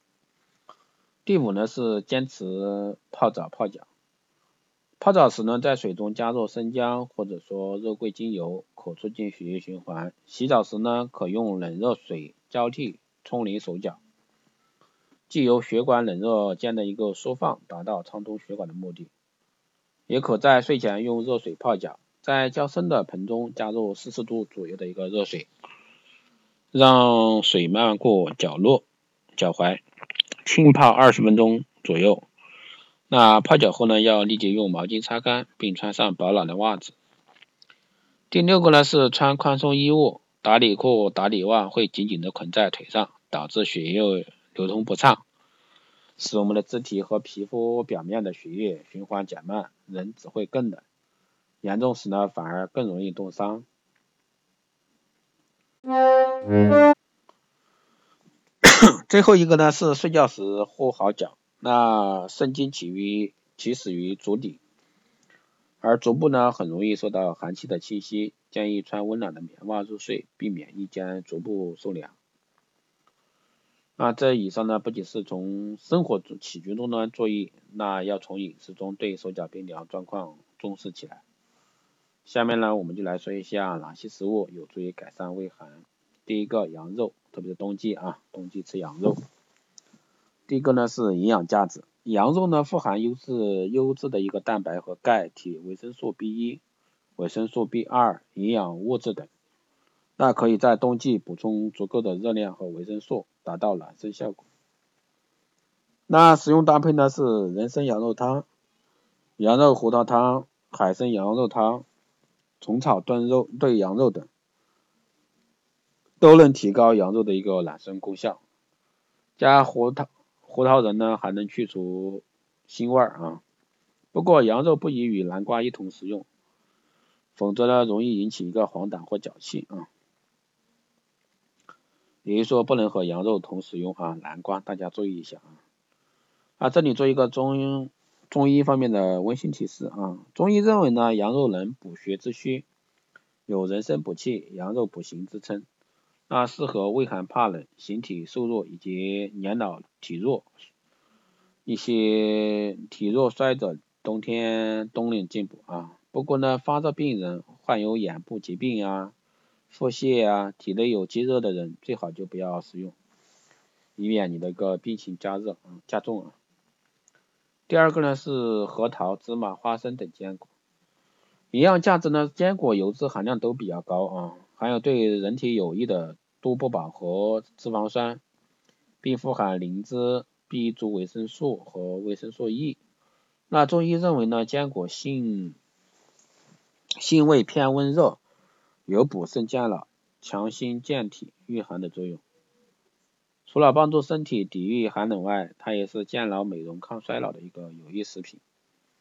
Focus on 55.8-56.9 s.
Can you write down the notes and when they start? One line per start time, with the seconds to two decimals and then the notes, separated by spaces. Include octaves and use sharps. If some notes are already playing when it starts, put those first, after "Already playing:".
55.86 C4
56.44 G#2
56.69 D4